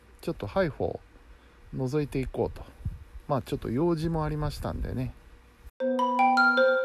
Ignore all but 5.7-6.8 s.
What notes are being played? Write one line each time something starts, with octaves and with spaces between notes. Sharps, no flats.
B3 C5
B5
G5
F6
C5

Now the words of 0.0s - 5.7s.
ちょっとハイフォを覗いていこうと。まあちょっと用事もありましたんでね。